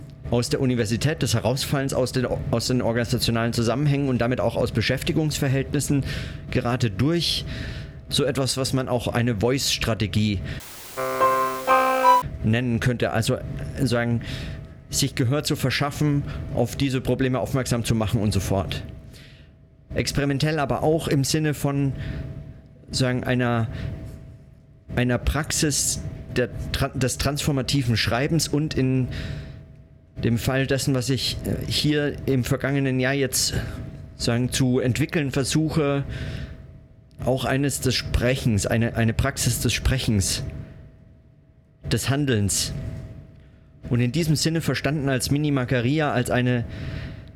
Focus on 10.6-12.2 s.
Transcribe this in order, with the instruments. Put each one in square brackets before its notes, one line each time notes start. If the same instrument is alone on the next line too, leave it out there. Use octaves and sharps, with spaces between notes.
[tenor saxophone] C3
[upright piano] C5 C6
[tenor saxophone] C4 [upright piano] G5 C6 D#6
[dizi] B5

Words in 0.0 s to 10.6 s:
aus der Universität, des Herausfallens aus den, aus den organisationalen Zusammenhängen und damit auch aus Beschäftigungsverhältnissen gerade durch so etwas, was man auch eine Voice-Strategie